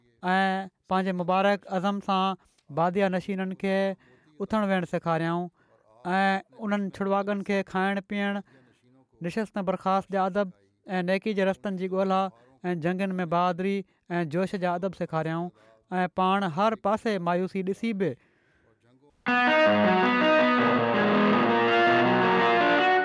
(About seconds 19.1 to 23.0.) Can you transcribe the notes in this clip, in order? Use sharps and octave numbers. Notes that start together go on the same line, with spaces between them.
B3
D#4
G#2
F#3
B3
D#4
B3
A#2
A#2
G#3
B3
A#2
A#3
F4
B2
F#3
A#3
F4
D4
F#4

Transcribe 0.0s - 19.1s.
ऐं पंहिंजे मुबारक अज़म सां बादया नशीननि खे उथणु विहणु सेखारियाऊं ऐं उन्हनि छुड़वागनि खे खाइणु पीअणु निशस्त बरखास्त जा अदब ऐं नेकी जे रस्तनि जी ॻोल्हा ऐं जंगनि में बहादुरी ऐं जोश जा अदब सेखारियाऊं ऐं पाण हर पासे मायूसी ॾिसी बि